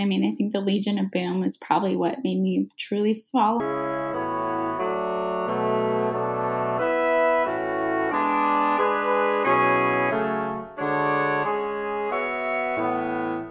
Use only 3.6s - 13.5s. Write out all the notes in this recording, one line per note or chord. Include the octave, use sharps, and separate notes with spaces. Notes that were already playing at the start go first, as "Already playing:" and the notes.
Already playing: C#3 G#3 C#4 E4 G#4
A2 E3 B3 F#4 C#5
F#3 A3 D4
B2 F#3 A3
B2 F#3 A3 D4 A4
B3 E4 B4 E5
A2 E3 A3 C#4 F#4
G#3 B3 D4
G#3 D4 G#4 B4
B2 F#3 C#4 E4 G#4
C#3 F#3 A3
D3 G#3 D4 F#4 C#5
G#3 C#4 G#4
B3 F#4 C#5 E5
A2 E3 B3